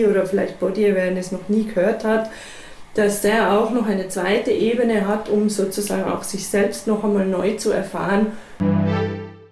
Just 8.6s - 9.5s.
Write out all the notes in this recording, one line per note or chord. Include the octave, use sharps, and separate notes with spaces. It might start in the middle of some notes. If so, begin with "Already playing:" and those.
Already playing: G2 E3
G4 A4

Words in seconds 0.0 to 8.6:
oder vielleicht Body Awareness noch nie gehört hat, dass der auch noch eine zweite Ebene hat, um sozusagen auch sich selbst noch einmal neu zu erfahren